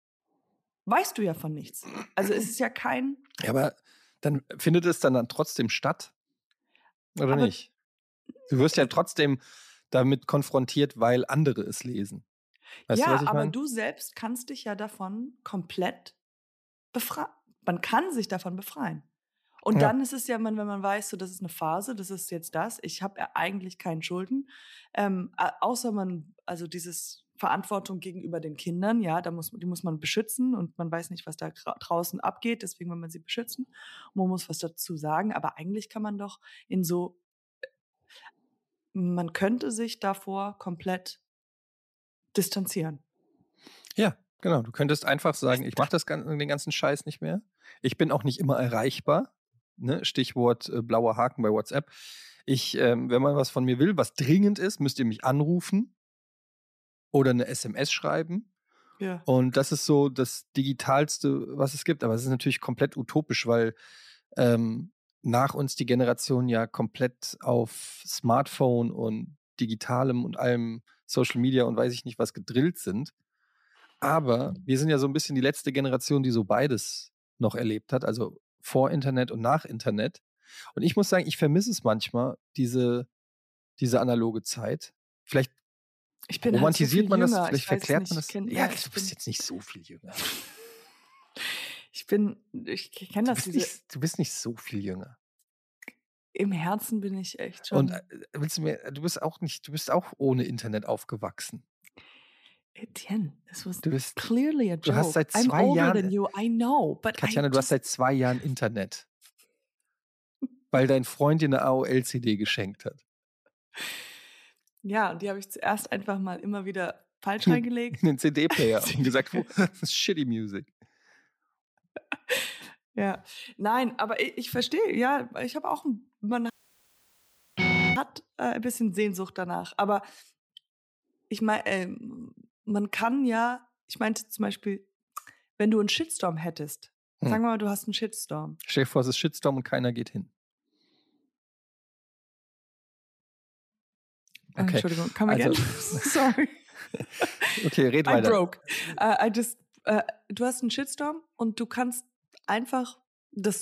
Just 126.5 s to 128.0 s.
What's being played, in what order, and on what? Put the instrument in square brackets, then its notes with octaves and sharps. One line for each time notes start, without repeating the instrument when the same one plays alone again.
[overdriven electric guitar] E2 F#3 [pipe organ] F#5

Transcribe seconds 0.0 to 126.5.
weißt du ja von nichts. Also es ist ja kein Ja, aber dann findet es dann, dann trotzdem statt? Oder Aber- nicht? Du wirst ja trotzdem damit konfrontiert, weil andere es lesen. Weißt ja, du, aber meine? du selbst kannst dich ja davon komplett befreien. Man kann sich davon befreien. Und Ja. dann ist es ja, wenn man weiß, so das ist eine Phase, das ist jetzt das. Ich habe ja eigentlich keinen Schulden, ähm, äh, außer man, also dieses Verantwortung gegenüber den Kindern, ja, da muss die muss man beschützen und man weiß nicht, was da draußen abgeht, deswegen will man sie beschützen. Und man muss was dazu sagen, aber eigentlich kann man doch in so, man könnte sich davor komplett distanzieren. Ja, genau. Du könntest einfach sagen, ich mache das den ganzen Scheiß nicht mehr. Ich bin auch nicht immer erreichbar. Ne? Stichwort äh, blauer Haken bei WhatsApp. Ich, ähm, wenn man was von mir will, was dringend ist, müsst ihr mich anrufen oder eine SMS schreiben. Ja. Und das ist so das Digitalste, was es gibt. Aber es ist natürlich komplett utopisch, weil ähm, nach uns die Generation ja komplett auf Smartphone und Digitalem und allem Social Media und weiß ich nicht was gedrillt sind. Aber wir sind ja so ein bisschen die letzte Generation, die so beides noch erlebt hat, also vor Internet und nach Internet. Und ich muss sagen, ich vermisse es manchmal, diese, diese analoge Zeit. Vielleicht Ich bin romantisiert halt so man viel das, jünger. vielleicht verklärt man das. Kenn, ja, ja, du bist jetzt nicht so viel jünger. ich bin, ich kenne Du das, bist, diese, nicht, du bist nicht so viel jünger. im Herzen bin ich echt schon. Und äh, willst du mir, du bist auch nicht, du bist auch ohne Internet aufgewachsen. Etienne, this was Du bist, clearly a joke. du hast seit I'm zwei older Jahren- than you, I know, but Katjana, I du hast seit zwei Jahren Internet. Weil dein Freund dir eine AOL-CD geschenkt hat. ja, und die habe ich zuerst einfach mal immer wieder falsch reingelegt. In den CD-Player und gesagt, wo, das ist shitty Music. Ja, nein, aber ich, ich verstehe, ja, ich habe auch, ein- man